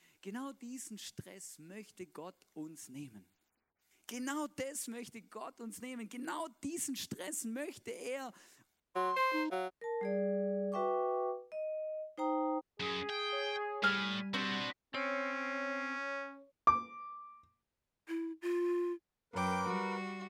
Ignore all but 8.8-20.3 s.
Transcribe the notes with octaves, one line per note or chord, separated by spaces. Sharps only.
F#3 C6
C5
D#4
F#3 F5
A#4 A5
G3 G#4 D5
F#4 B4 E5 G5 C#6 D6
D#5
D#4 C5 G5 A#5 D#6
F#2 G#4
G5
C#5
A2 G3 G#5 F6
B3 C4 D4 F#4
C4 C#4 C#5
D6
E4
F4
F#2 A#4 B4 G5 D6
G3 F#4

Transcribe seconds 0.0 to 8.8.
Genau diesen Stress möchte Gott uns nehmen. Genau das möchte Gott uns nehmen. Genau diesen Stress möchte er